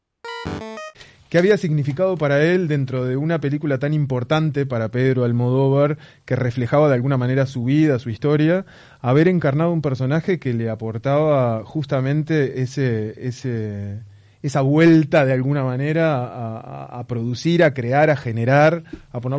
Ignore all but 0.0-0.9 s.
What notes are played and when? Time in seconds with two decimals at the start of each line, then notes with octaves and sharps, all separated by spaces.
0.24 A#4 B5
0.45 E2 G2 D3
0.61 A3
0.77 D#5